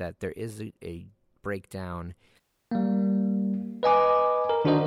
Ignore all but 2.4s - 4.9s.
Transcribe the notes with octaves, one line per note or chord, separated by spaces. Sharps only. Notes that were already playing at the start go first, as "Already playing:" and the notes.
G3 A#3
B4 D#5 G#5 D6
A#4
D#3 D4 F#4 A#4 C5 D#5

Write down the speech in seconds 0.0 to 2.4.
that there is a, a breakdown